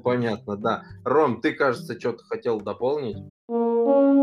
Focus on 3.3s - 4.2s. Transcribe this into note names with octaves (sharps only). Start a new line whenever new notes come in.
A#3
C#4